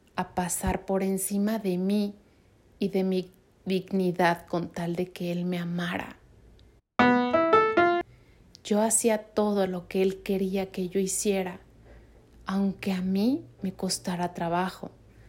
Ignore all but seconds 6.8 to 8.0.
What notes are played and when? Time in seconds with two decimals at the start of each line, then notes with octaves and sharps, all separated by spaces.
6.99 B3
7.33 E4
7.53 A4
7.77 F4